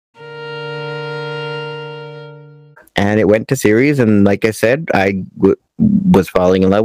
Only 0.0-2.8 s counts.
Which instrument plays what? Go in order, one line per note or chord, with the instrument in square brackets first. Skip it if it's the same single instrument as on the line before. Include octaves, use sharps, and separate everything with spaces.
[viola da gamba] D3 A#4